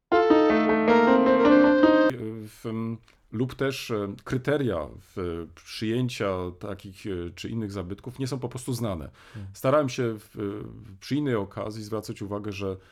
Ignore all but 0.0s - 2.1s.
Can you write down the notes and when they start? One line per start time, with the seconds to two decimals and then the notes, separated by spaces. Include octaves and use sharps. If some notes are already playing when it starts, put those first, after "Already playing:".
0.12 F4 A4
0.30 D#4
0.50 A3
0.69 A3
0.88 A#3 A#4
1.07 C4
1.26 C4 C5
1.38 A#4
1.45 D4
1.49 C5
1.64 D4
1.83 D#4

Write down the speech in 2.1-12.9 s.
e, lub też e, kryteria przyjęcia takich e, czy innych zabytków nie są po prostu znane. Starałem się przy innej okazji zwracać uwagę, że